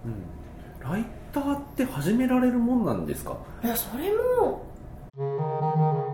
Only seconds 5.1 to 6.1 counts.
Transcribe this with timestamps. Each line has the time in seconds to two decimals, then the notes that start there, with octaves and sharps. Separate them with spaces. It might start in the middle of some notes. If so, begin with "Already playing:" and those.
5.16 C#3
5.38 D#3
5.61 D#3
5.76 D#3
5.92 C#3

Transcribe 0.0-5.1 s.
うん、ライターって始められるもんなんですか？いやそれも